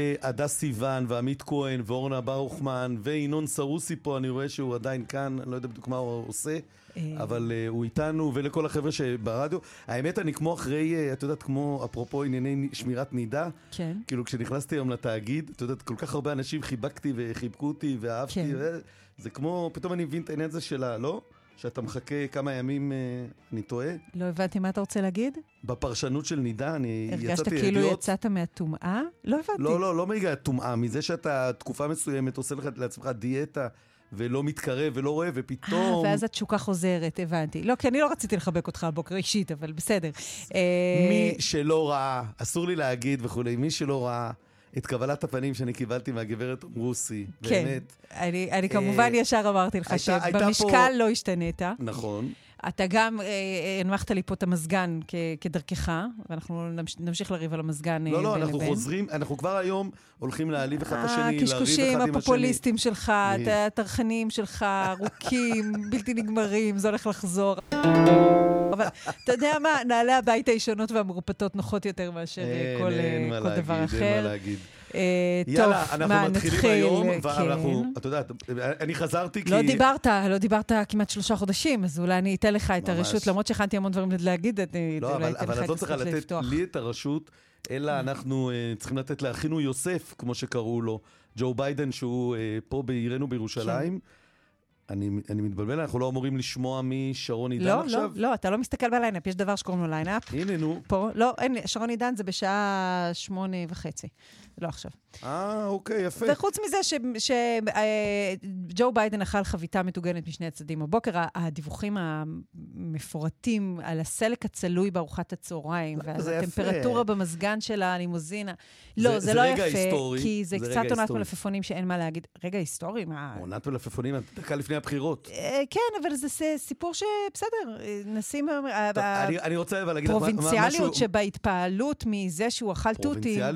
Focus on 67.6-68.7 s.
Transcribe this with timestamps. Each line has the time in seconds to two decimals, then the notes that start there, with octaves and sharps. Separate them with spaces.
67.72 D4
67.83 E3
67.95 A4
68.06 F3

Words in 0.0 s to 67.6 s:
והדס סיוון, ועמית כהן, ואורנה ברוכמן, וינון סרוסי פה, אני רואה שהוא עדיין כאן, אני לא יודע בדיוק מה הוא עושה. אה. אבל uh, הוא איתנו, ולכל החבר'ה שברדיו. האמת, אני כמו אחרי, uh, את יודעת, כמו אפרופו ענייני שמירת נידה. כן. כאילו, כשנכנסתי היום לתאגיד, את יודעת, כל כך הרבה אנשים חיבקתי וחיבקו אותי ואהבתי. כן. זה כמו, פתאום אני מבין את העניין הזה שלה, לא? שאתה מחכה כמה ימים, uh, אני טועה? לא הבנתי מה אתה רוצה להגיד. בפרשנות של נידה, אני יצאתי הרגשת כאילו יצאת מהטומאה? לא הבנתי. לא, לא, לא מגיע טומאה, מזה שאתה תקופה מסוימת עושה לך לעצמך דיאטה. ולא מתקרב ולא רואה, ופתאום... אה, ואז התשוקה חוזרת, הבנתי. לא, כי אני לא רציתי לחבק אותך הבוקר אישית, אבל בסדר. מי שלא ראה, אסור לי להגיד וכולי, מי שלא ראה... את קבלת הפנים שאני קיבלתי מהגברת רוסי, כן. באמת. אני, אני כמובן אה, ישר אמרתי לך שבמשקל פה... לא השתנית. נכון. אתה גם אה, הנמכת לי פה את המזגן כדרכך, ואנחנו נמש, נמשיך לריב על המזגן לא, אה, לא, אנחנו לבין. חוזרים, אנחנו כבר היום הולכים להעליב אחד את השני, לריב אחד עם השני. הקשקושים הפופוליסטים שלך, הטרחנים שלך, ארוכים, בלתי נגמרים, זה הולך לחזור.